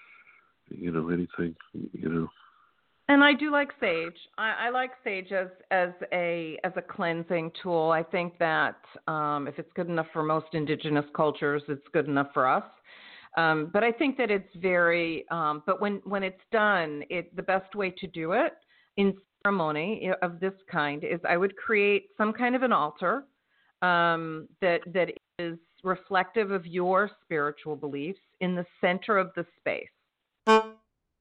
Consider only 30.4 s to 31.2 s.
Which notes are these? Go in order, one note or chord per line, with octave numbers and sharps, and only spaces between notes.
A3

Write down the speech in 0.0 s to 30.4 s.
you know anything. You know. And I do like sage. I, I like sage as as a as a cleansing tool. I think that um, if it's good enough for most indigenous cultures, it's good enough for us. Um, but I think that it's very. Um, but when when it's done, it the best way to do it in ceremony of this kind is I would create some kind of an altar um, that that is reflective of your spiritual beliefs in the center of the space.